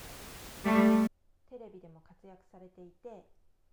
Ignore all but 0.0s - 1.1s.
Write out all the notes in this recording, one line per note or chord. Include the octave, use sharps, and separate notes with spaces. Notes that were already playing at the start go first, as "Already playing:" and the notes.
G3 A3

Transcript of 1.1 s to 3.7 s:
テレビでも活躍されていて